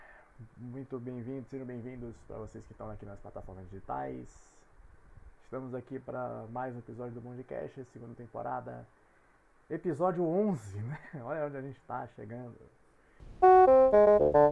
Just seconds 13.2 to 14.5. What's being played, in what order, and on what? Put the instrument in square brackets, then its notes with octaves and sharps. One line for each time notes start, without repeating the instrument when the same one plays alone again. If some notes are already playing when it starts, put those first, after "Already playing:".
[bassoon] F#4
C4
G#3
G#3
D2
D3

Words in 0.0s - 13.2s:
Muito bem-vindos, sejam bem-vindos para vocês que estão aqui nas plataformas digitais. Estamos aqui para mais um episódio do Bondcast, segunda temporada. Episódio 11, né? Olha onde a gente está chegando.